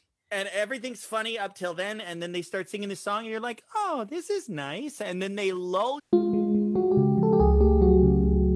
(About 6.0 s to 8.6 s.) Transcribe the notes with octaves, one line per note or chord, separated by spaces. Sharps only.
G#3 F4
G#3
G#3
G#3 F#4
G4
C#3
F3
A4
G4
C#2 G#4
A3 G4
F#3 F#4
C#3
C#2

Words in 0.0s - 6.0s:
and everything's funny up till then and then they start singing this song and you're like oh this is nice. And then they lull